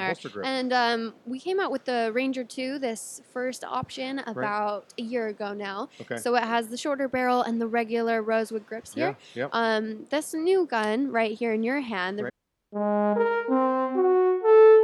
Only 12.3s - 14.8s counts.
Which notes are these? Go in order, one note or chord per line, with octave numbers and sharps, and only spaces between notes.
G#3
A#4
C4
F#4
A4